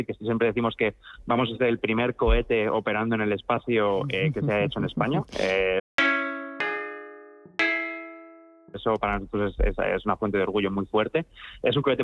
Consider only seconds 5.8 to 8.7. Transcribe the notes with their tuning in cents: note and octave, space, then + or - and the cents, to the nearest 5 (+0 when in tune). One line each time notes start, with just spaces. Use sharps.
C#4 -5 E4 +0 C#5 -20
D4 +45 F4 -5 G#4 +0
E4 +0 G#4 +25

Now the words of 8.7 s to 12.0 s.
eso para nosotros es, es, una fuente de orgullo muy fuerte. Es un cohete